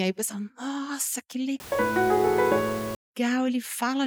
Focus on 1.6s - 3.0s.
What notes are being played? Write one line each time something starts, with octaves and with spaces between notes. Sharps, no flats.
C#5
A2 B4
F#4
G#4
E3
A4
B4
A2 C#5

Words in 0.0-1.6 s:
aí o pessoal, nossa, que